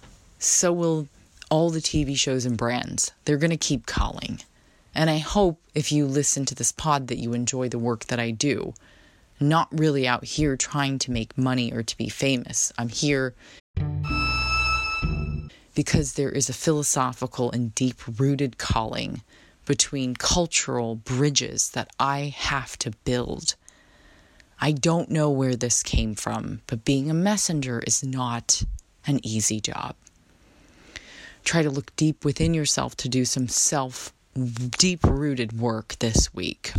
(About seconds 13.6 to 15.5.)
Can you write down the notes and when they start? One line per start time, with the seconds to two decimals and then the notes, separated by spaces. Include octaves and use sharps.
13.77 F#2 D3
14.08 E1 B1 D4 E6
15.02 F#1 D2 E3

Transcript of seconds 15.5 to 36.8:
because there is a philosophical and deep rooted calling between cultural bridges that I have to build. I don't know where this came from, but being a messenger is not an easy job. Try to look deep within yourself to do some self deep rooted work this week.